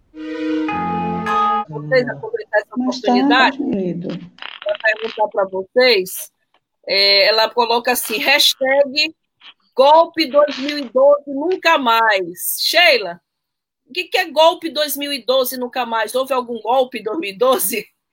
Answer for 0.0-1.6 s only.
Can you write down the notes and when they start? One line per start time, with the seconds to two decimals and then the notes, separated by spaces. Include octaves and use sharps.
0.12 D#4 A#4 B4
0.68 F2 A3 G#4
1.26 G#4 A4 C5 D#6